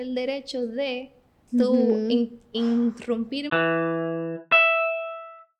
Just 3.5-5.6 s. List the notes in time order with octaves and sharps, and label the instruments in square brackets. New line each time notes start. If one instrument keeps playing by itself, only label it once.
[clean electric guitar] E3
E5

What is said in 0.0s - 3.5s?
el derecho de tú interrumpir